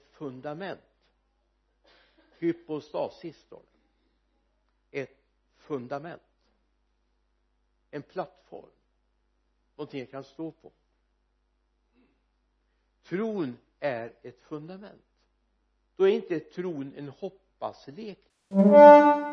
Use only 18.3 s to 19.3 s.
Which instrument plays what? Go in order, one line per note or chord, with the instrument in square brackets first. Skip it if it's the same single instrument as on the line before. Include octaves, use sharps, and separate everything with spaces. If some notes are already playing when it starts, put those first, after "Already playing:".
[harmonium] G3
G#3
D4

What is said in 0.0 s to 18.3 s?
fundament. Hypostasis står det. Ett fundament. En plattform. Någonting jag kan stå på. Tron är ett fundament. Då är inte tron en hoppaslek